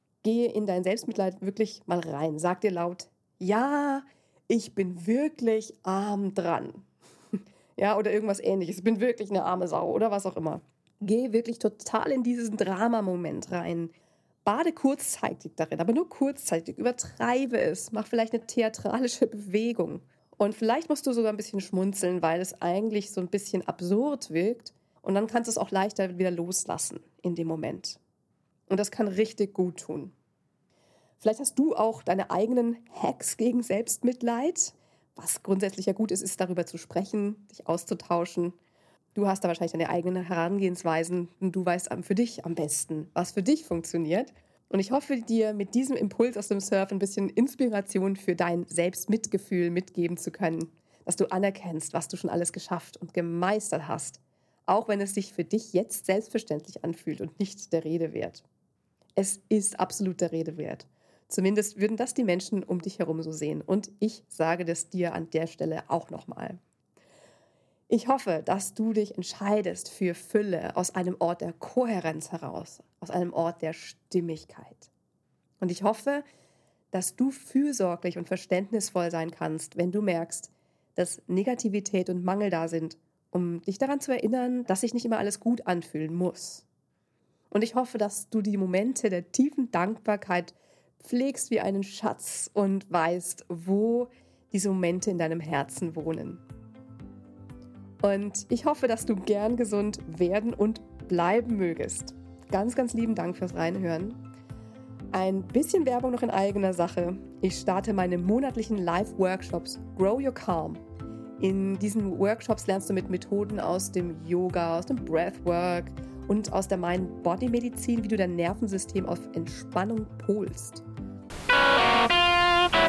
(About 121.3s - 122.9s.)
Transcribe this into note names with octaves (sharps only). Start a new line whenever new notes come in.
C#4 B4
A#3 F#4
F4
F#3 E4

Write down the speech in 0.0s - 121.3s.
Gehe in dein Selbstmitleid wirklich mal rein. Sag dir laut, ja, ich bin wirklich arm dran ja, oder irgendwas ähnliches. Ich bin wirklich eine arme Sau oder was auch immer. Geh wirklich total in diesen Dramamoment rein. Bade kurzzeitig darin, aber nur kurzzeitig. Übertreibe es. Mach vielleicht eine theatralische Bewegung. Und vielleicht musst du sogar ein bisschen schmunzeln, weil es eigentlich so ein bisschen absurd wirkt. Und dann kannst du es auch leichter wieder loslassen in dem Moment. Und das kann richtig gut tun. Vielleicht hast du auch deine eigenen Hacks gegen Selbstmitleid was grundsätzlich ja gut ist, ist darüber zu sprechen, dich auszutauschen. Du hast da wahrscheinlich deine eigenen Herangehensweisen und du weißt für dich am besten, was für dich funktioniert. Und ich hoffe, dir mit diesem Impuls aus dem Surf ein bisschen Inspiration für dein Selbstmitgefühl mitgeben zu können, dass du anerkennst, was du schon alles geschafft und gemeistert hast, auch wenn es sich für dich jetzt selbstverständlich anfühlt und nicht der Rede wert. Es ist absolut der Rede wert. Zumindest würden das die Menschen um dich herum so sehen. Und ich sage das dir an der Stelle auch nochmal. Ich hoffe, dass du dich entscheidest für Fülle aus einem Ort der Kohärenz heraus, aus einem Ort der Stimmigkeit. Und ich hoffe, dass du fürsorglich und verständnisvoll sein kannst, wenn du merkst, dass Negativität und Mangel da sind, um dich daran zu erinnern, dass sich nicht immer alles gut anfühlen muss. Und ich hoffe, dass du die Momente der tiefen Dankbarkeit pflegst wie einen Schatz und weißt, wo diese Momente in deinem Herzen wohnen. Und ich hoffe, dass du gern gesund werden und bleiben mögest. Ganz, ganz lieben Dank fürs Reinhören. Ein bisschen Werbung noch in eigener Sache. Ich starte meine monatlichen Live-Workshops Grow Your Calm. In diesen Workshops lernst du mit Methoden aus dem Yoga, aus dem Breathwork und aus der Mind-Body-Medizin, wie du dein Nervensystem auf Entspannung polst.